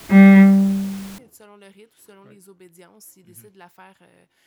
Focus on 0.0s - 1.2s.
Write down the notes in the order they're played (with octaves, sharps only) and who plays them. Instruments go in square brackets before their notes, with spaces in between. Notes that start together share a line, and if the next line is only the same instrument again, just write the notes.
[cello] G3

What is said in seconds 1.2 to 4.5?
être selon le rite ou selon Ouais. les obédiences, s'ils décident de la faire euh,